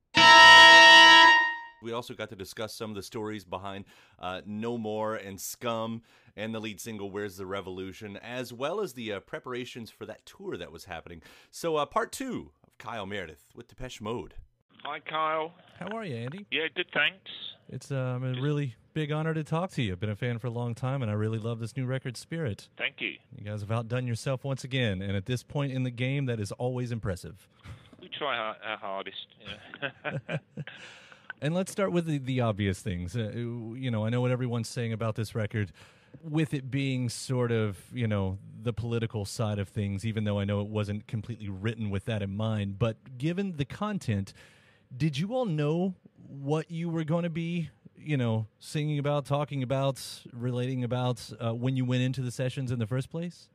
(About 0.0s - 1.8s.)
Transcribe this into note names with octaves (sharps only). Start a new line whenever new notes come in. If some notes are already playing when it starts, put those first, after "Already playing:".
E4 A#5